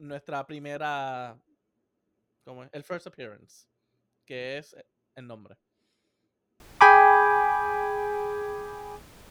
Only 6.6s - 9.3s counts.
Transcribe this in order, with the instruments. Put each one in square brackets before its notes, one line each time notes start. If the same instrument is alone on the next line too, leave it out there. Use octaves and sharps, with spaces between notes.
[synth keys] G#4 G5 G#5 B5 D6